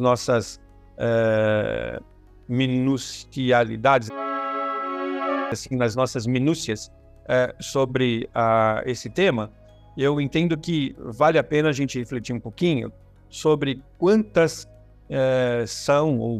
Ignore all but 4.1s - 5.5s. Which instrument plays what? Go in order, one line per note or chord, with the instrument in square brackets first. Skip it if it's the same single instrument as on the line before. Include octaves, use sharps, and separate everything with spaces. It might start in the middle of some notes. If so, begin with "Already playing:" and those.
Already playing: [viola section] C#4 G#4 C#5
[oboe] E5
[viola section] C#4 F#4 C#5
[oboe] E5
D5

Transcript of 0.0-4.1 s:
nossas é, minucialidades,